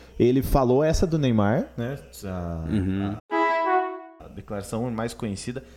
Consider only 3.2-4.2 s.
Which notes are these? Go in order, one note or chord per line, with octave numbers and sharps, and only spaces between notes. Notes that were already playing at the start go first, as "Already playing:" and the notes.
E4 G#4
F#4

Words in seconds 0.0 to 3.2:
ele falou essa do Neymar, né? A, uhum.